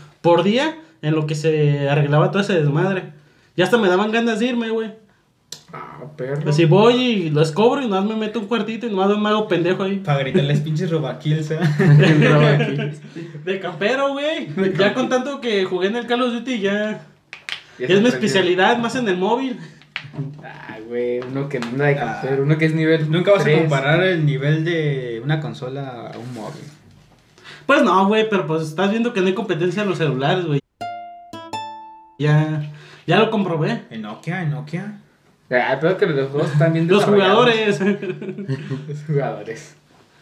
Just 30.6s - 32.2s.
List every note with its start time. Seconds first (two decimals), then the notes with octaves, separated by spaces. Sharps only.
30.81 F5
31.33 E4
31.53 A5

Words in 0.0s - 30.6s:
por día en lo que se arreglaba todo ese desmadre. Ya hasta me daban ganas de irme, güey. Ah, perro. Así voy y los cobro y nada más me meto un cuartito y nada más me hago pendejo ahí. Para gritarles pinches robakills, ¿eh? De campero, güey. Ya con tanto que jugué en el Call of Duty ya... Ya Es mi especialidad, más en el móvil. Ah, güey. Uno que no anda de campero. Uno que es nivel. Nunca vas a comparar el nivel de una consola a un móvil. Pues no, güey, pero pues estás viendo que no hay competencia en los celulares, güey.